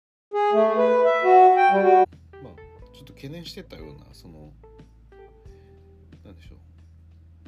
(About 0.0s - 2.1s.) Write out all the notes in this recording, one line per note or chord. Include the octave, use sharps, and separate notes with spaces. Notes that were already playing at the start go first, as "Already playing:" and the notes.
G#4
A3
B4
E5
F#4
G5
G3
F#4